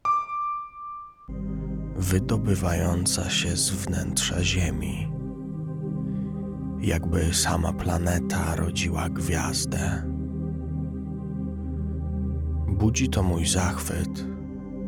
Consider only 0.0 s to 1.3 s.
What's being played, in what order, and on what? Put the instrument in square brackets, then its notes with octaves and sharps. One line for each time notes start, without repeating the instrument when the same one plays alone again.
[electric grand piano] D6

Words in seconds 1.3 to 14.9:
wydobywająca się z wnętrza Ziemi jakby sama planeta rodziła gwiazdę. Budzi to mój zachwyt,